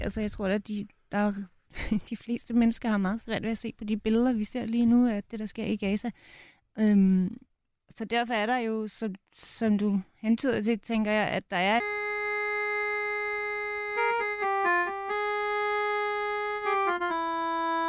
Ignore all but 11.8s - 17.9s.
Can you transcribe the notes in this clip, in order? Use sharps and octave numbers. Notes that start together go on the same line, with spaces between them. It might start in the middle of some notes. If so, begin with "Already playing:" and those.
Already playing: G#4
A#4
G#4
G4
F4
G4
G#4
G4
F4
F4
E4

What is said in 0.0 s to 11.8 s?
Altså jeg tror, at de, der er, de fleste mennesker har meget svært ved at se på de billeder, vi ser lige nu af det, der sker i Gaza. Øhm, så derfor er der jo, som, som du hentyder til, tænker jeg, at der er